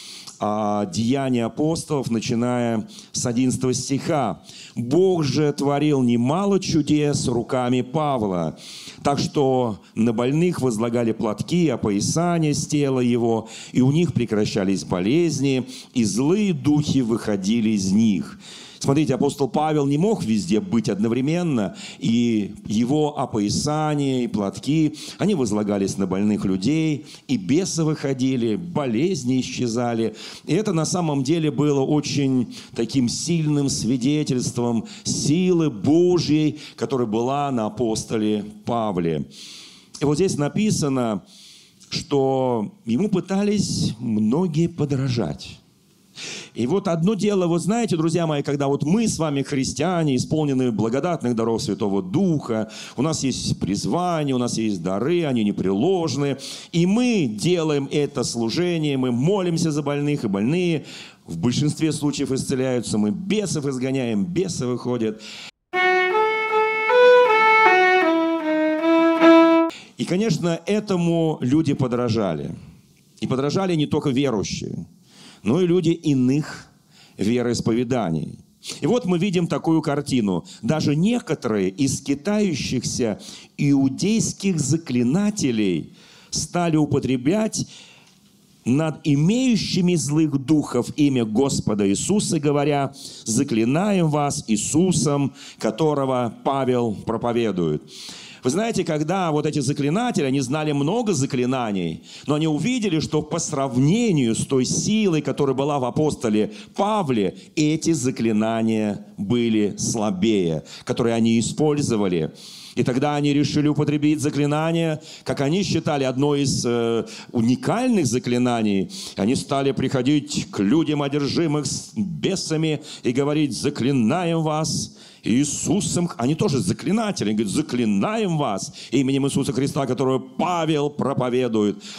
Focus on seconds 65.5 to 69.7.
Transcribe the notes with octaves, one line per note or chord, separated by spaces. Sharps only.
F#4
A4
A4
B4
A4
F#4
E4
D#4
E4
E4